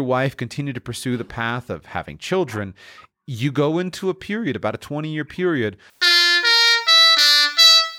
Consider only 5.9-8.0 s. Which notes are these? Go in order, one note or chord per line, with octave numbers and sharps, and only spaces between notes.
F4
A#4
E5
D4
E5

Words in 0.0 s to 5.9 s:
wife continue to pursue the path of having children, you go into a period, about a 20 year period,